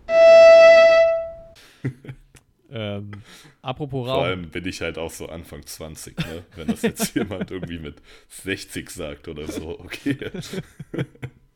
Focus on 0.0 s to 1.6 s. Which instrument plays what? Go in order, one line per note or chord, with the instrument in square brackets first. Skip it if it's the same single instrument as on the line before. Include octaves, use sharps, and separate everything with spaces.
[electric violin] E5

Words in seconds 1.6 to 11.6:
ähm, apropos Vor Rauchen. allem bin ich halt auch so Anfang 20, ne? wenn das jetzt jemand irgendwie mit 60 sagt oder so. Okay.